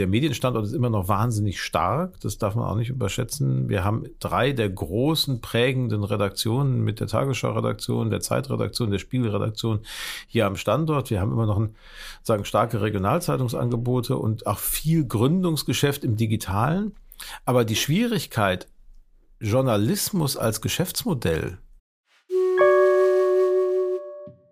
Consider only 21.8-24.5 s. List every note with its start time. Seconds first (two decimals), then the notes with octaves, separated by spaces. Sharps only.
22.31 F#4
22.58 D5 C#6 G#6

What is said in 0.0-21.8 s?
Der Medienstandort ist immer noch wahnsinnig stark, das darf man auch nicht überschätzen. Wir haben drei der großen prägenden Redaktionen mit der Tagesschau-Redaktion, der Zeitredaktion, der Spielredaktion hier am Standort. Wir haben immer noch ein, sagen, starke Regionalzeitungsangebote und auch viel Gründungsgeschäft im Digitalen. Aber die Schwierigkeit, Journalismus als Geschäftsmodell